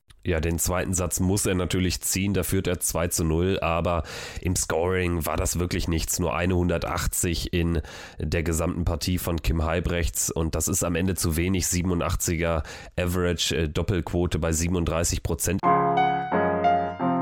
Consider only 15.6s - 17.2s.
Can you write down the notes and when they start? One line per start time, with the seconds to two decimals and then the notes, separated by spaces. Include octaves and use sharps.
15.63 C#2 C#3 F3 C6
15.97 F#5
16.32 F#2 F3 G#3 C#4
16.64 F5
16.99 C3 F3 C4